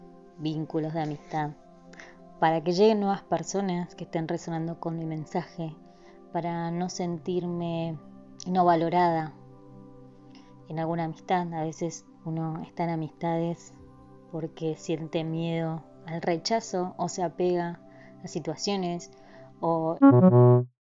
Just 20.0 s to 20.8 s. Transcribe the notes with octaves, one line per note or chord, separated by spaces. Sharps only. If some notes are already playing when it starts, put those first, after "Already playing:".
C#4
B2
F#3
B2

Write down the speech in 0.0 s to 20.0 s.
vínculos de amistad, para que lleguen nuevas personas que estén resonando con mi mensaje, para no sentirme no valorada en alguna amistad. A veces uno está en amistades porque siente miedo al rechazo o se apega a situaciones o